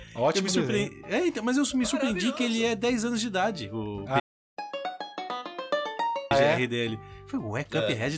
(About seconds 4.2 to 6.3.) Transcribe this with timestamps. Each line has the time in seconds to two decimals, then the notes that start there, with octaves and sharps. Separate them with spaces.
4.58 G#5
4.73 C#5
4.85 F#5
5.00 G#5
5.18 F#4
5.30 B3
5.46 F4
5.58 C5
5.72 D5
5.85 A4
5.99 A#5
6.16 C#5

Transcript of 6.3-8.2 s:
PGR é? dele. Falei, ué, Cuphead é.